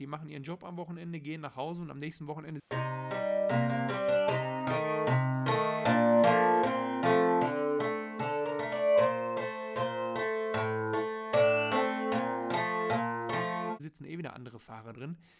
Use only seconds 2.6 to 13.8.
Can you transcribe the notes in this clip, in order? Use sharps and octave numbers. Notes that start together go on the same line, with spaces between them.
C3 D#4
G3
C3 A#3
A#3
G3 C4
D4
C3 D#4
D#3 A3
C3
D#3 A3
A#2 D4
F3 A3 A#3
A#2 C4
F3 A3
D3
A3
D3 A4
A#4
A3
D5
A#2 C5
A3 C5
A#2 C5
A3
A2
A3
A2 D4
A3 C4
A#2
F3 A3
A#2
F3 A3